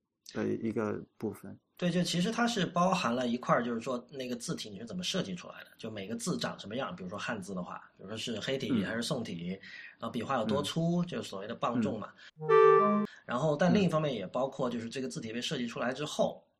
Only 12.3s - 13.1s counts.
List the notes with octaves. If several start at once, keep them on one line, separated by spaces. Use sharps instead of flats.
D#3
G4 A4
D#3
G#3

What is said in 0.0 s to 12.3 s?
的一个部分。对，就其实它是包含了一块就是说那个字体你是怎么设计出来的，就每个字长什么样。比如说汉字的话，比如说是黑体还是宋体，然后笔画有多粗，就是所谓的磅重嘛。